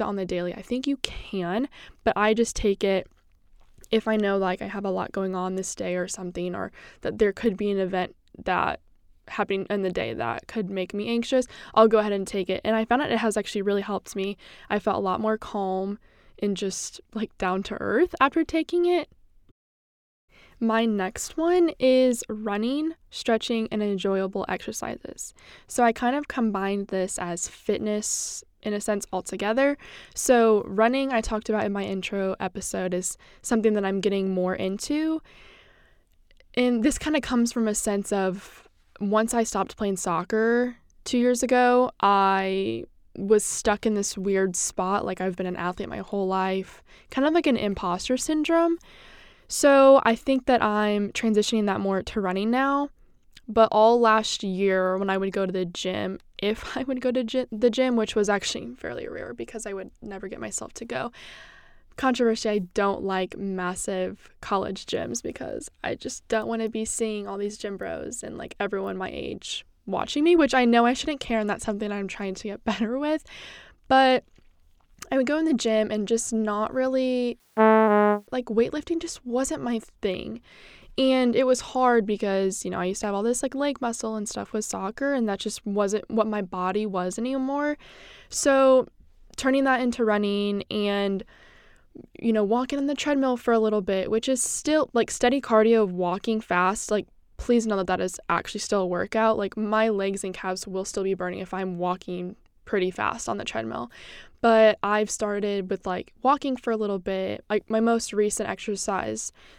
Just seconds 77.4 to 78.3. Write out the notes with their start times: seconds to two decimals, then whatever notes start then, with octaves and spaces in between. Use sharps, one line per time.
77.58 A3
77.88 G#3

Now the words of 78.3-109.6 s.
like weightlifting just wasn't my thing. And it was hard because, you know, I used to have all this like leg muscle and stuff with soccer, and that just wasn't what my body was anymore. So, turning that into running and, you know, walking on the treadmill for a little bit, which is still like steady cardio of walking fast, like, please know that that is actually still a workout. Like, my legs and calves will still be burning if I'm walking pretty fast on the treadmill. But I've started with like walking for a little bit. Like my most recent exercise,